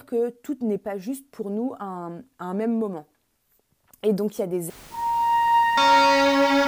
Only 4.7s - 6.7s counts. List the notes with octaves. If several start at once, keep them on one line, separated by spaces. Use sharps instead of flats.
A#5
C#4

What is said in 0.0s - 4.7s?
que tout n'est pas juste pour nous à un même moment. Et donc il y a des